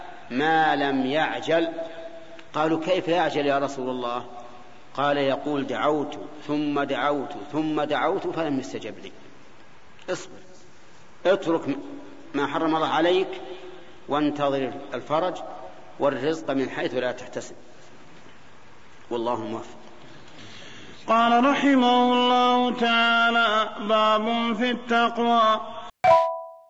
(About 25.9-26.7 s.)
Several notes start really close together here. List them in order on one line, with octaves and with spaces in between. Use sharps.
F#5 E5 B5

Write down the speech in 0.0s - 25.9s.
ما لم يعجل. قالوا كيف يعجل يا رسول الله؟ قال يقول دعوت ثم دعوت ثم دعوت فلم يستجب لي. اصبر. اترك ما حرم الله عليك وانتظر الفرج والرزق من حيث لا تحتسب. والله موفق. قال رحمه الله تعالى باب في التقوى.